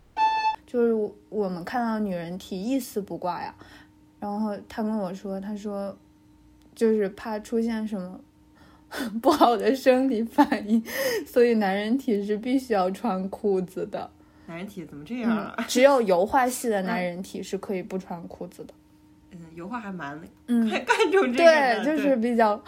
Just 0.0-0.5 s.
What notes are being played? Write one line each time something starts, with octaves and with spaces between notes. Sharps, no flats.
A5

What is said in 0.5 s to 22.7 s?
就是我们看到女人体一丝不挂呀。然后他跟我说，他说就是怕出现什么不好的生理反应，所以男人体是必须要穿裤子的。男人体怎么这样啊？只有油画系的男人体是可以不穿裤子的。嗯，油画还蛮嗯， 还看重这个对，就是比较